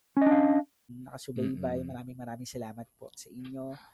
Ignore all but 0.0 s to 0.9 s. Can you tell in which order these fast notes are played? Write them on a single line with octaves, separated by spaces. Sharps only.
C#4 D#5 D4 F5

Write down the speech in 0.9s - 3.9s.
nakasubaybay. Mm-mm. Maraming maraming salamat po sa inyo.